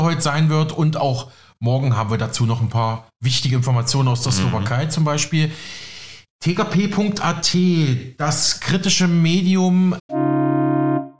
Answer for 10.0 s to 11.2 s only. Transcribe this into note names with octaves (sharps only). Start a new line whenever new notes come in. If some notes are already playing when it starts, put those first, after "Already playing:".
C#3 D#4 F4